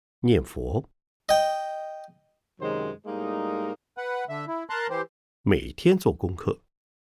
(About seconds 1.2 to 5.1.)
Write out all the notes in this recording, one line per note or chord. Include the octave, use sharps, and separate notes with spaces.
D#5 G5
F#2 C3 D#3 F#3 G#3 C5
A2 G3 G#3 A#3 D#4
B4 F#5
D3 E5
E4
A#4 A5 A#5 C6 F#6
E3 G4 C5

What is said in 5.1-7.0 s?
每天做功课，